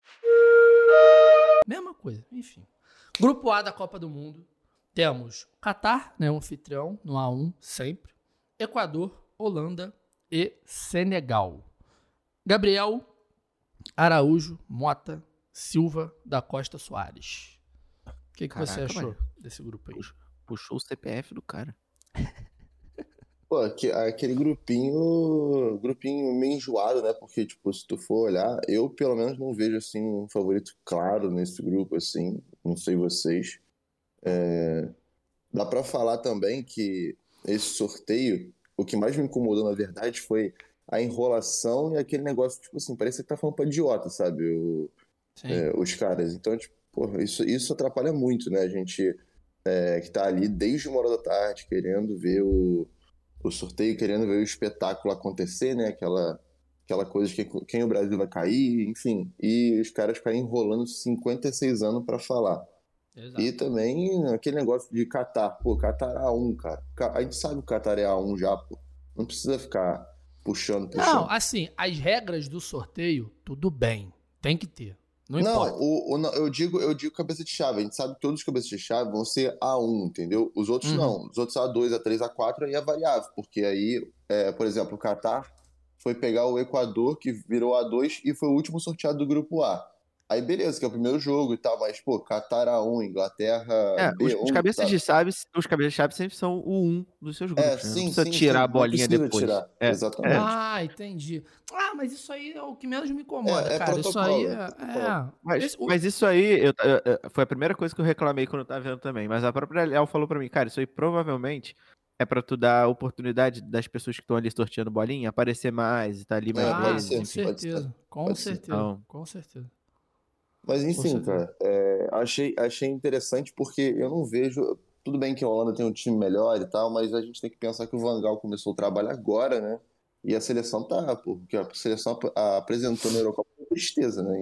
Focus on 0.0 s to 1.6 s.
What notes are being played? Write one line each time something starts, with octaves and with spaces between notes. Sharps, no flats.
A#4
D#5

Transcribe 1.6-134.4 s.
Mesma coisa, enfim. Grupo A da Copa do Mundo. Temos Catar, né, um anfitrião, no A1, sempre. Equador, Holanda e Senegal. Gabriel, Araújo, Mota, Silva, da Costa Soares. O que, que você Caraca, achou mano. desse grupo aí? Puxou o CPF do cara. Pô, aque- aquele grupinho, grupinho meio enjoado, né? Porque, tipo, se tu for olhar, eu pelo menos não vejo, assim, um favorito claro nesse grupo, assim. Não sei vocês. É, Dá pra falar também que esse sorteio, o que mais me incomodou, na verdade, foi a enrolação e aquele negócio, tipo assim, parece que tá falando pra idiota, sabe? O- é, os caras. Então, tipo, porra, isso, isso atrapalha muito, né? A gente é, que tá ali desde uma hora da tarde querendo ver o, o sorteio, querendo ver o espetáculo acontecer, né? Aquela, aquela coisa de quem, quem o Brasil vai cair, enfim. E os caras ficarem enrolando 56 anos pra falar. Exato. E também aquele negócio de Qatar. Pô, Qatar é A1, cara. Ca- A gente sabe que o Qatar é A1 já, pô. Não precisa ficar puxando, puxando. Não, assim, as regras do sorteio, tudo bem. Tem que ter. Não, Não, o, o- não, eu digo, eu digo cabeça de chave. A gente sabe que todos os cabeças de chave vão ser A1, entendeu? Os outros Uhum. não. Os outros A2, A3, A4 aí é variável, porque aí, é, por exemplo, o Qatar foi pegar o Equador, que virou A2 e foi o último sorteado do grupo A. Aí beleza, que é o primeiro jogo e tal, mas pô, Qatar A1, Inglaterra É, os, B1, os cabeças tá? de chave, os cabeças de chave sempre são o 1 dos seus grupos. É, né? sim, não precisa sim, tirar sim, a bolinha depois. tirar. É, Exatamente. Ah, entendi. Ah, mas isso aí é o que menos me incomoda, É, é cara. Isso aí é é. é. Mas, mas isso aí eu- eu- eu- foi a primeira coisa que eu reclamei quando eu tava vendo também. Mas a própria Léo falou pra mim, cara, isso aí provavelmente é pra tu dar a oportunidade das pessoas que estão ali sorteando bolinha aparecer mais e tá ali mais É, ah, vezes. ser, com certeza. Com certeza. Então. Com certeza. Mas enfim, cara, é, achei, achei interessante porque eu não vejo. Tudo bem que a Holanda tem um time melhor e tal, mas a gente tem que pensar que o Van Gaal começou o trabalho agora, né? E a seleção tá, porque a seleção ap- apresentou na Eurocopa com tristeza, né?